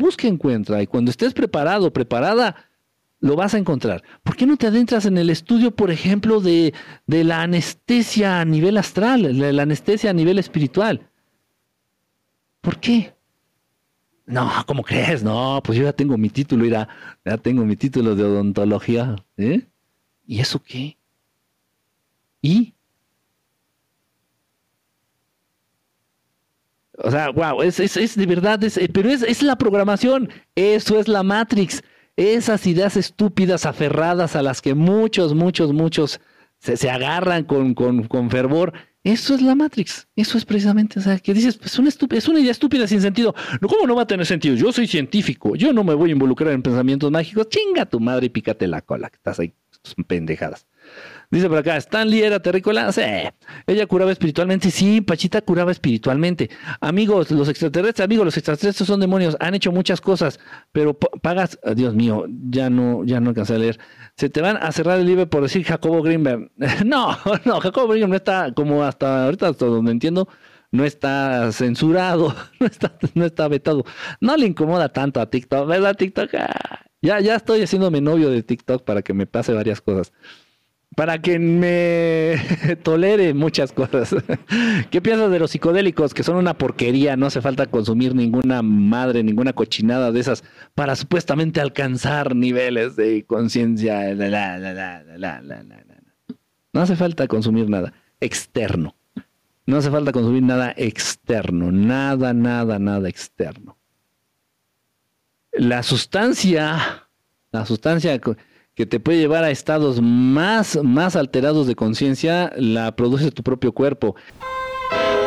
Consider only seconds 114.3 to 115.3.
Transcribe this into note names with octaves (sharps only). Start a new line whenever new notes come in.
C5
A#3 B3 D#4 G#4 B4 C5 E5